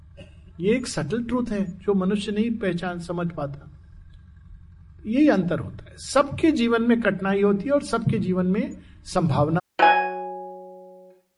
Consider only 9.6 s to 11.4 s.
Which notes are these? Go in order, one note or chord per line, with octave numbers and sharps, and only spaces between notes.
F#3 G#5